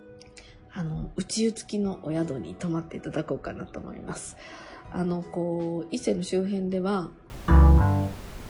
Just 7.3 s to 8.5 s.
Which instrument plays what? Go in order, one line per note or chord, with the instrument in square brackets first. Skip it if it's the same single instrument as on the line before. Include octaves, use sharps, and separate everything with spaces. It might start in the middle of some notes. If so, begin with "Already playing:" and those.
[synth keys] C#2 C#3 E3 D5
G2 D3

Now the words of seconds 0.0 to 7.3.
あの、宇宙付きのお宿に泊まっていただこうかなと思います。あの、こう、伊勢の周辺では、